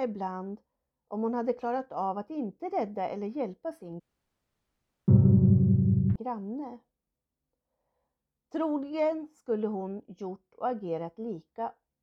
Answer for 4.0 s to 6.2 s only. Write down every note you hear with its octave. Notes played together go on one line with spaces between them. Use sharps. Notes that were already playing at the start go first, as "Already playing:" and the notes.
F2 G#2 C3 F#3 G3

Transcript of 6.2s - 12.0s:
granne. Troligen skulle hon gjort och agerat lika